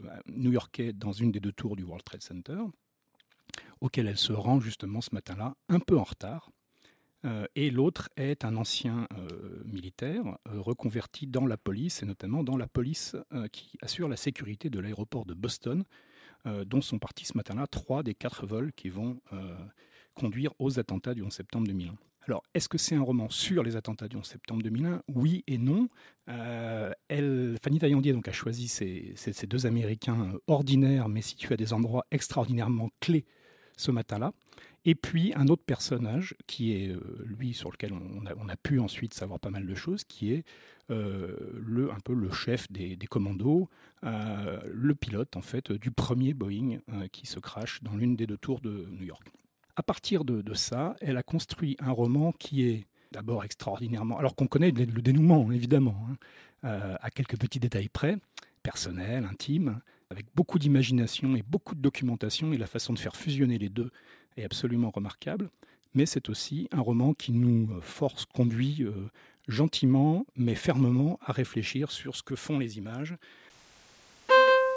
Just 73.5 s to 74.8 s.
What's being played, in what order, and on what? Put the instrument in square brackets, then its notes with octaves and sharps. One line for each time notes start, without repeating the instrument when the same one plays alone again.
[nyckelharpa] C5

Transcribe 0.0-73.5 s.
new-yorkais dans une des deux tours du World Trade Center, auquel elle se rend justement ce matin-là, un peu en retard. Euh, et l'autre est un ancien euh, militaire euh, reconverti dans la police, et notamment dans la police qui assure la sécurité de l'aéroport de Boston, dont sont partis ce matin-là trois des quatre vols qui vont conduire aux attentats du 11 septembre 2001. Alors, est-ce que c'est un roman sur les attentats du 11 septembre 2001 Oui et non. Euh, elle, Fanny Taillandier donc, a choisi ces, deux Américains euh, ordinaires, mais situés à des endroits extraordinairement clés ce matin-là. Et puis un autre personnage qui est euh, lui sur lequel on a, pu ensuite savoir pas mal de choses, qui est un peu le chef des, des commandos, le pilote en fait du premier Boeing qui se crache dans l'une des deux tours de New York. À partir de, ça, elle a construit un roman qui est d'abord extraordinairement, alors qu'on connaît le, dénouement évidemment, hein, euh, à quelques petits détails près, personnel, intime, avec beaucoup d'imagination et beaucoup de documentation, et la façon de faire fusionner les deux est absolument remarquable. Mais c'est aussi un roman qui nous euh, force, conduit euh, gentiment mais fermement à réfléchir sur ce que font les images,